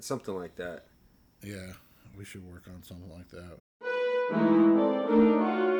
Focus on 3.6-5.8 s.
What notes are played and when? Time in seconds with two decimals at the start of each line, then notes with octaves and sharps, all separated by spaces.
3.83 B4
4.28 E3 G#3 A3 D#4 E4
4.73 C4 A4 D5
5.05 A3 D4 D#4 A4 A#4
5.35 F4 F#4 C#5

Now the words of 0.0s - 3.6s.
Something like that. Yeah, we should work on something like that.